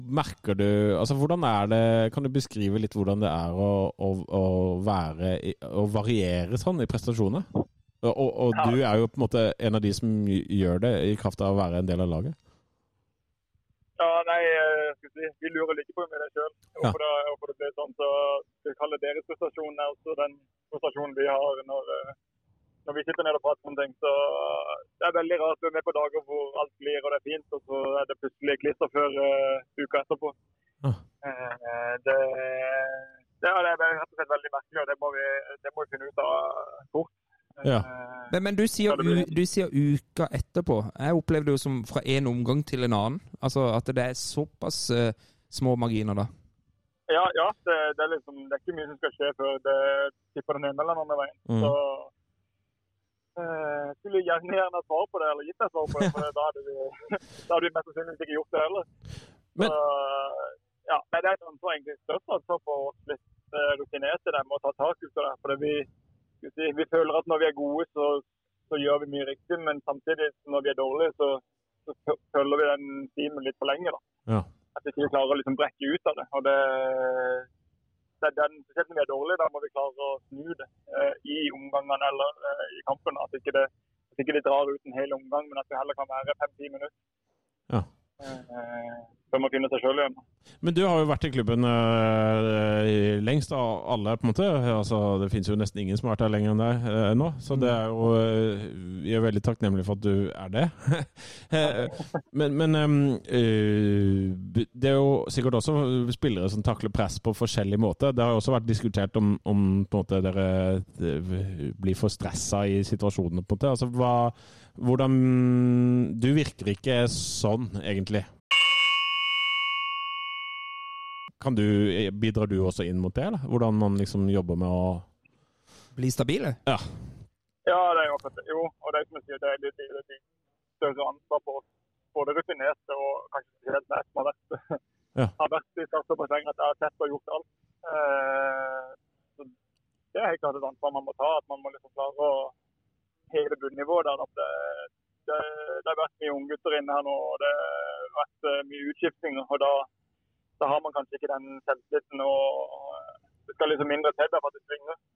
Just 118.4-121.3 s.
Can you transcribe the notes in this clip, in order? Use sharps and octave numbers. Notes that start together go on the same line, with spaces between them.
C#6 C#7 D#7 F7 F#7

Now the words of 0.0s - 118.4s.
merker du Altså, hvordan er det Kan du beskrive litt hvordan det er å, å, å være i- Å variere sånn i prestasjoner? Og, og, og du er jo på en måte en av de som gjør det i kraft av å være en del av laget. Ja, nei, eh, si, vi lurer like på med det sjøl. Ja. Hvorfor, det- hvorfor det ble sånn. Så skal vi kalle deres prestasjon er også den prestasjonen vi har når, eh, når vi sitter nede og prater om ting. Så eh, det er veldig rart å være med på dager hvor alt blir og det er fint, og så er det plutselig klister før uh, uka etterpå. Ja. Uh, det, det, er- det er rett og slett veldig merkelig, og det må vi, det må vi finne ut av fort. Ja. Eh, Men, men du, sier, du sier uka etterpå. Jeg opplevde det jo som fra en omgang til en annen. Altså At det er såpass uh, små marginer, da. Ja, ja det, det, er liksom, det er ikke mye som skal skje før det tipper den ene eller den andre veien. Mm. Så uh, skulle jeg gjerne gjerne svare svar på det, eller gitt deg svar på det, for da hadde vi, da hadde vi mest sannsynligvis ikke gjort det heller. Men- Så, ja, men det er et ansvar egentlig størst altså, for oss litt rutinert rutinerte dem å ta tak i det. For vi si, vi føler at når vi er gode, så så gjør vi mye riktig. Men samtidig, når vi er dårlige, så, så følger vi den timen litt for lenge. da. Ja. At vi ikke klarer å liksom brekke ut av det. og det, det er den, Spesielt når vi er dårlige, da må vi klare å snu det eh, i omgangene eller eh, i kampen. At ikke det at ikke vi drar ut en hel omgang, men at vi heller kan være fem-ti minutter. Ja. Eh, før man finner seg sjøl igjen. Men du har jo vært i klubben uh, lengst av alle, på en måte. Altså, det finnes jo nesten ingen som har vært der lenger enn deg uh, nå. Så det er jo uh, Vi er veldig takknemlige for at du er det. men, men øh, det er jo sikkert også spillere som takler press på forskjellig måte. Det har jo også vært diskutert om, om på en måte dere blir for stressa i situasjonene. Altså, hvordan Du virker ikke sånn, egentlig.